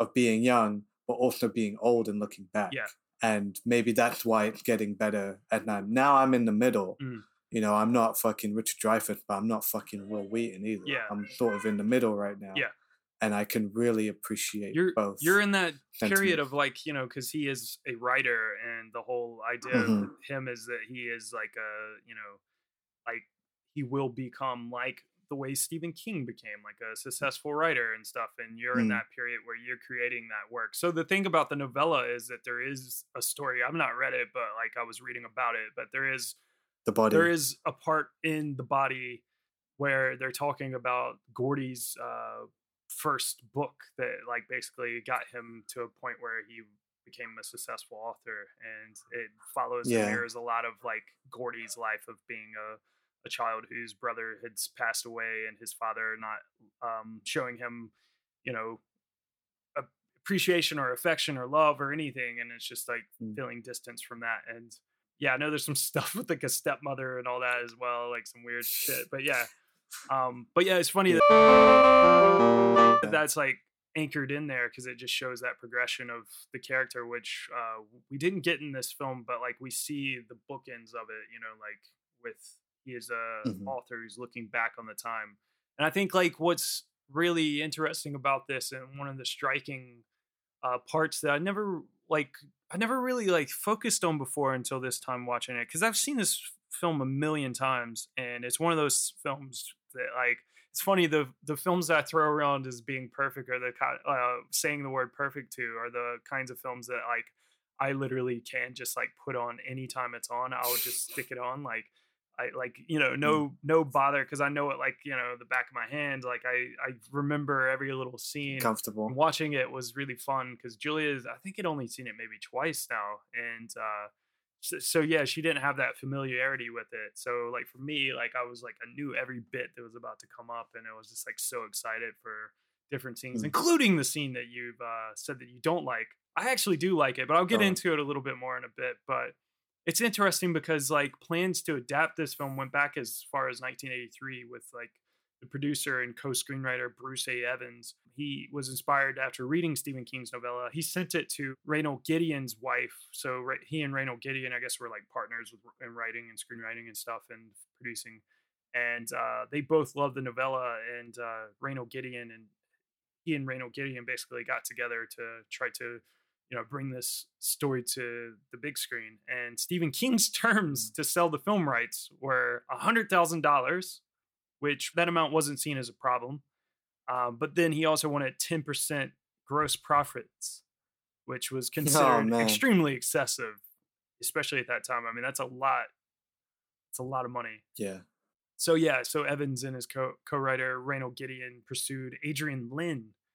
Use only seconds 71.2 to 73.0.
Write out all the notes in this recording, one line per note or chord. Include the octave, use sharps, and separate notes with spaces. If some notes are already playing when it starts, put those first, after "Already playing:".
Already playing: D5
A3
C4
C4
C4
F3
G3
A#2
G3
A#2 D5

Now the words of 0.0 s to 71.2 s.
of being young, but also being old and looking back. Yeah. And maybe that's why it's getting better at now. Now I'm in the middle. Mm. You know, I'm not fucking Richard Dreyfuss, but I'm not fucking Wil Wheaton either. Yeah. I'm sort of in the middle right now. Yeah. And I can really appreciate You're both. you're in that period of like you know because he is a writer and the whole idea Mhm. of him is that he is like a you know like he will become like the way Stephen King became like a successful writer and stuff and you're in Mm. that period where you're creating that work. So the thing about the novella is that there is a story. I've not read it but like I was reading about it but there is the body. there is a part in the body where they're talking about Gordy's uh, first book that like basically got him to a point where he became a successful author and it follows Yeah. mirrors a lot of like Gordy's life of being a, a child whose brother had passed away and his father not um, showing him you know appreciation or affection or love or anything and it's just like Mm. feeling distance from that and yeah i know there's some stuff with like a stepmother and all that as well like some weird shit but yeah um but yeah it's funny Yeah.